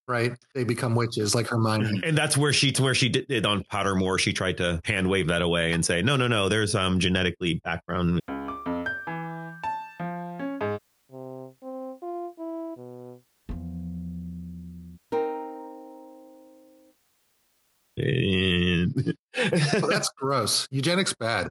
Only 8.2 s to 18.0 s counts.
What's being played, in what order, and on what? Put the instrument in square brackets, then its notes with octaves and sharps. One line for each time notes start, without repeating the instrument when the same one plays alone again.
[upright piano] C#2
D6
F2
G6
E3
A5
F3
C#4
G#2
[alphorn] C3
C4
F4
E4
B2
[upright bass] E2 F3
[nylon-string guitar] C4 D#4 A#4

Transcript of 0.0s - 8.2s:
right? They become witches like Hermione. And that's where she where she did it on Pottermore, she tried to hand wave that away and say, no, no, no, there's um genetically background.